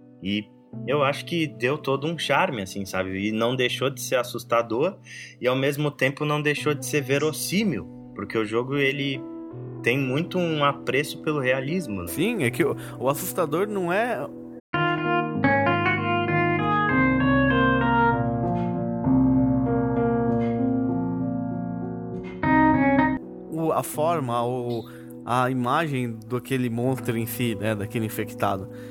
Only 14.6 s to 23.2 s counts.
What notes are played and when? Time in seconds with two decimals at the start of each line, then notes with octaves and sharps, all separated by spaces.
14.74 D#3 F4
14.98 F4
15.05 A#3
15.35 G#2
15.44 C#4
15.66 D#3 F4
15.86 F#4
15.97 A#3 F4
16.28 D#3 F4
16.59 A#3 G#4
16.89 C2 C5
17.20 C2 C#5
17.50 A#3 C5
17.81 A#3 A#4
18.12 A#2
18.43 F3
18.74 A#2
19.04 C2
19.35 A#2
19.66 A#3
19.97 A#3
20.27 A#2
20.58 C4
20.89 F3
21.20 A#2
21.51 F3
21.81 F#4
22.12 F#3
22.43 C2 D#4
22.73 C2 C#4
22.99 D#4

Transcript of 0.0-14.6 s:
E eu acho que deu todo um charme, assim, sabe? E não deixou de ser assustador e ao mesmo tempo não deixou de ser verossímil, porque o jogo ele tem muito um apreço pelo realismo. Né? Sim, é que o, o assustador não é